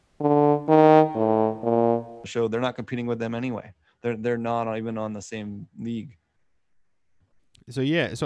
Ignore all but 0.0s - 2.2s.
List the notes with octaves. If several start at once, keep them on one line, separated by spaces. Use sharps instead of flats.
D3
D#3
A2
A#2